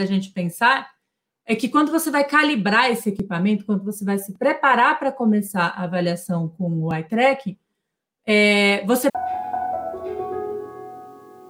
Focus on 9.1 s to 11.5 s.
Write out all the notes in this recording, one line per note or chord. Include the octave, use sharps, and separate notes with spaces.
F#5
G#5
F#5
E5
F#4
G#4
F#4
G#4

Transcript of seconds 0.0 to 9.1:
gente pensar, é que quando você vai calibrar esse equipamento, quando você vai se preparar para começar a avaliação com o tracking, é, você